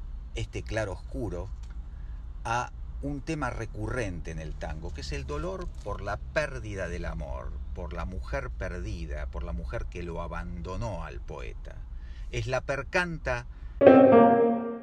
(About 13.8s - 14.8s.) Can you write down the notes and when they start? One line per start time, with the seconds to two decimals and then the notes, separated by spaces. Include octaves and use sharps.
13.81 C#4
13.87 C4
14.12 A#3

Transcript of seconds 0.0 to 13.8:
este claro oscuro a un tema recurrente en el tango, que es el dolor por la pérdida del amor, por la mujer perdida, por la mujer que lo abandonó al poeta. Es la percanta